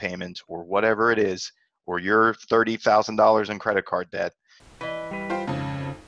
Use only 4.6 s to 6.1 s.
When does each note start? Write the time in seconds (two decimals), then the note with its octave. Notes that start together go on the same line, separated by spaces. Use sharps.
4.81 E3 B4 D#5
5.11 G3 B4
5.30 F4 C5 G5
5.47 G#1 F2 C#3